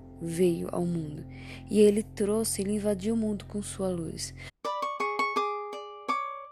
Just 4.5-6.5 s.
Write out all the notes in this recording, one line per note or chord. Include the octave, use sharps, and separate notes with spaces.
D5 B5
C#6
G#4 C#6
C#6
G#4 D6
D5
C#5 D6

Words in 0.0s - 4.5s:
veio ao mundo e ele trouxe, ele invadiu o mundo com sua luz,